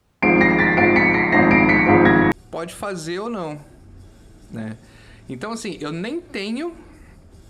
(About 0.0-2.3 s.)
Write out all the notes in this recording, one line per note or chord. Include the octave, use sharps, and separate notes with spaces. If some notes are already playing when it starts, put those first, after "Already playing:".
G#1 G#2 F3 C7 D7
A#6 C7
A6 B6
G#1 G#2 F3 C7 D7
B6 C#7
A#6 C7
G#1 G#2 F3 A#6 C7
C7 D7
B6 C#7
G#1 G#2 F3
G#6 A#6